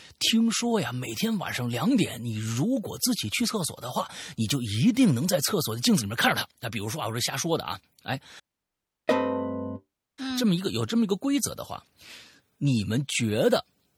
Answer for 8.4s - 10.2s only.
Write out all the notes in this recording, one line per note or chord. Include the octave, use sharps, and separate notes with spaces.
G2 B2 A3 C4 B4 D#5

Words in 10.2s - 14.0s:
这么一个有这么一个规则的话，你们觉得，